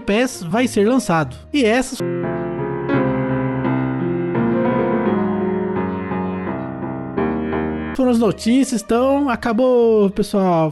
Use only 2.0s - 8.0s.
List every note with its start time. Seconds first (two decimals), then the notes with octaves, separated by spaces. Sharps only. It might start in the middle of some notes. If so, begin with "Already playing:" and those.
Already playing: C3 F3 C4
2.23 D2
2.58 C#3
2.89 C#4
2.93 C#2 C3 C4
3.29 C3
3.65 C2
3.99 F3
4.35 C#2 A#2 A#3
4.52 C4
4.65 B3
4.70 C#2
4.78 A#3
4.92 A3
5.05 G#2 F#3 G#3
5.40 F#3
5.76 F#2
6.11 F#2
6.47 C2
6.82 C2
7.17 D#2 G3
7.52 D#2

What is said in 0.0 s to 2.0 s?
Pass vai ser lançado. E essas